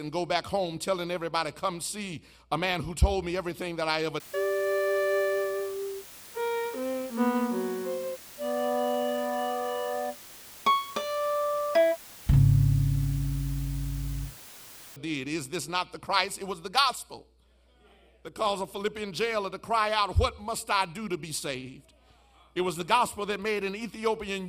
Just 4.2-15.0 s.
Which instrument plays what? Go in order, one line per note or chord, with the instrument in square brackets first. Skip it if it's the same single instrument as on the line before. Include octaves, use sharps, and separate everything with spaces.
[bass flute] G4 [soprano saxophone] D5
[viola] A#4
C4
A#3 B3
F#3
C5
[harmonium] B3 D5
[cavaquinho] C#6
D5
E4
[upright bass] G#1 C#3